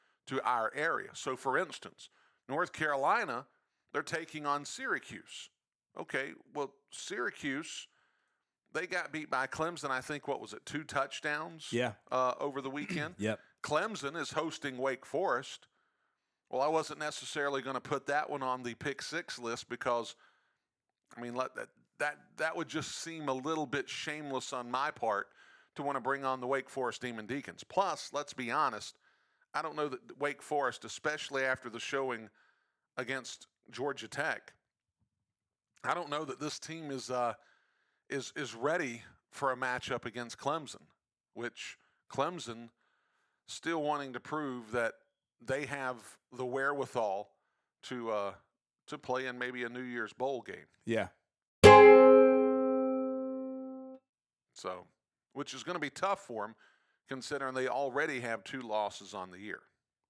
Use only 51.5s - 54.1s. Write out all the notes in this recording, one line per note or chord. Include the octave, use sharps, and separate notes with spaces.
C4 G#4 C5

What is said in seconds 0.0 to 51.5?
to our area. So, for instance, North Carolina, they're taking on Syracuse. Okay, well, Syracuse, they got beat by Clemson, I think, what was it, two touchdowns Yeah. uh, over the weekend? Yep. Clemson is hosting Wake Forest. Well, I wasn't necessarily going to put that one on the pick six list because, I mean, let that that that would just seem a little bit shameless on my part to want to bring on the Wake Forest Demon Deacons. Plus, let's be honest, I don't know that Wake Forest, especially after the showing against Georgia Tech, I don't know that this team is uh, is is ready for a matchup against Clemson, which Clemson still wanting to prove that they have the wherewithal to uh, to play in maybe a New Year's bowl game. Yeah.